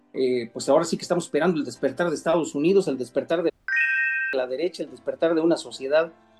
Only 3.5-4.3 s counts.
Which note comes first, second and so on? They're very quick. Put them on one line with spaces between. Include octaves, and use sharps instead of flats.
G6 A#6 D#7 E7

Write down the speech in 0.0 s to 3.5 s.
eh, pues ahora sí que estamos esperando el despertar de Estados Unidos, el despertar de